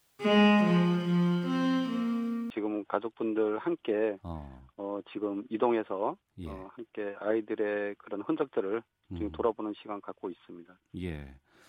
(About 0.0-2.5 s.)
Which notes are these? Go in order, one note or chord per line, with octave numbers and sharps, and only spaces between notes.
G#3
F3
F3
C4
A#3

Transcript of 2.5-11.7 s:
지금 가족분들 함께 어, 어, 지금 이동해서 예. 어, 함께 아이들의 그런 흔적들을 지금 음, 돌아보는 시간 갖고 있습니다. 예.